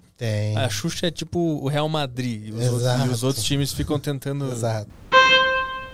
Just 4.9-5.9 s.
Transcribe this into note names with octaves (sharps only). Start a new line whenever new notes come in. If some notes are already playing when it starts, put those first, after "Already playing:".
C5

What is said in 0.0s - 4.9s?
Tem. A Xuxa é tipo o Real Madrid. E os, outros, Exato. e os outros times ficam tentando Exato.